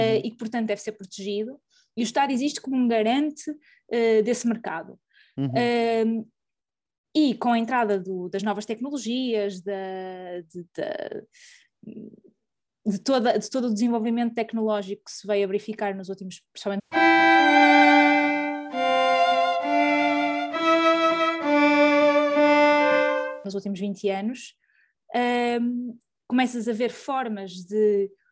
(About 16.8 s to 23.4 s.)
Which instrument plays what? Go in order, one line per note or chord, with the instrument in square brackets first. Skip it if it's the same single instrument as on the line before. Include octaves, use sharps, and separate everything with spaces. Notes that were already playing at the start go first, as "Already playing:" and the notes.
[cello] E4 [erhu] G5
[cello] D4
[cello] C4 [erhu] F5
[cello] D4 [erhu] F5
[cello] E4 [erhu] E5
[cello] D4 [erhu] D5
[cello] D4
[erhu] C5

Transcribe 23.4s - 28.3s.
nos últimos 20 anos, começas a ver formas de,